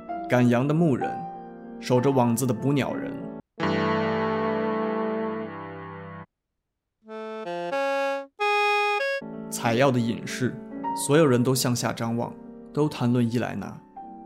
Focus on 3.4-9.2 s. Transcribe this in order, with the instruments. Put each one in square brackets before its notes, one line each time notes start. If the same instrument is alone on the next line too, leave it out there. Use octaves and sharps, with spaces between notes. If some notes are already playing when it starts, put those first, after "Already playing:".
[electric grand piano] G2 E3 [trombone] A3
[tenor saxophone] A3
F3
C#4
G#4
C#5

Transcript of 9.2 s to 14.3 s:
采药的隐士，所有人都向下张望，都谈论伊莱娜。